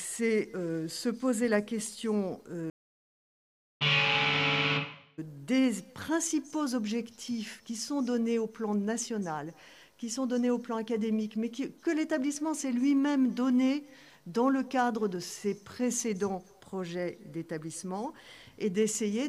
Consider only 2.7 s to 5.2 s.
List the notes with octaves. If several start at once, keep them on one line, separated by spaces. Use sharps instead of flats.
D3 C#4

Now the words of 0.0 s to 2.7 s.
c'est se poser la question